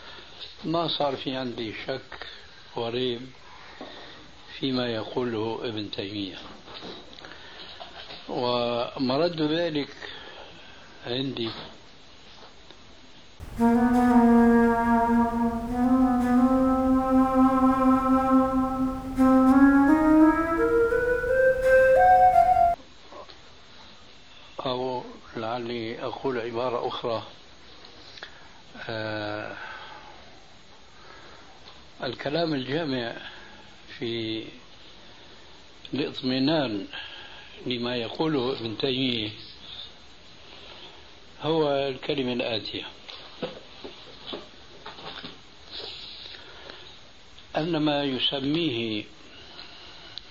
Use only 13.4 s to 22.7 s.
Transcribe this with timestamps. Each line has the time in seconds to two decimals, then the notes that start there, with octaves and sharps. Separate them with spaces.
13.58 A#3
13.75 B3
13.93 B3
14.11 A#3
15.68 B3
15.84 C4
16.02 B3
16.20 B3
16.38 C4
19.17 C4
19.46 C4
19.51 C#4
19.87 D#4
20.21 E4
20.57 A#4
20.91 B4
21.27 C5
21.62 C5
21.96 F#5
22.32 F5
22.41 F#5
22.53 F5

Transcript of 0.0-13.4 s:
ما صار في عندي شك وريب فيما يقوله ابن تيمية. ومرد ذلك عندي